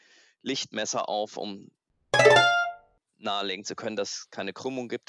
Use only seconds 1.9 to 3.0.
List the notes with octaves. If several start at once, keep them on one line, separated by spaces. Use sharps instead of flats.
G#5
E5
A4
A5
F5